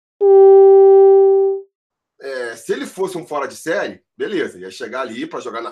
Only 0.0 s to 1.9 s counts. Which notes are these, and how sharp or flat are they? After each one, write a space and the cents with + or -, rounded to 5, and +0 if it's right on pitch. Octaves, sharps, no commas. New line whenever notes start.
G4 -10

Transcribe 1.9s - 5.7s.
é, se ele fosse um fora de série, beleza, ia chegar ali para jogar na